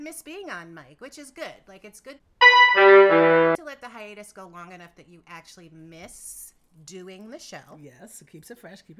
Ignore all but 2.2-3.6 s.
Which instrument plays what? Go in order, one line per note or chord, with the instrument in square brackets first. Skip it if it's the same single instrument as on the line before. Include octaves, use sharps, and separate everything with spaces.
[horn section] B5
G3
E3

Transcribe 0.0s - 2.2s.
missed being on mic, which is good. Like, it's good